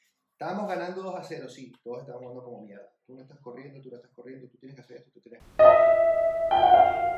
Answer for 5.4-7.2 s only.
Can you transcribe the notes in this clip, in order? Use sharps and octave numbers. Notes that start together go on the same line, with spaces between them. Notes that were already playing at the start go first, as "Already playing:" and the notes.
D#5
E5
G5
F#5
F5